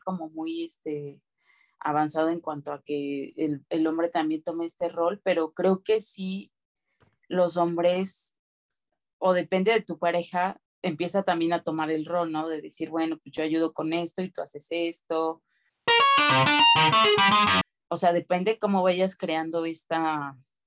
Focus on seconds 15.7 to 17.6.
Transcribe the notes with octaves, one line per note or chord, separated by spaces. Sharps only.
A#4
C#5
D4
C3
D4
A#5
D#3
A3
G#4
G3
G#3
F#2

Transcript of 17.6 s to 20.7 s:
O sea, depende cómo vayas creando esta,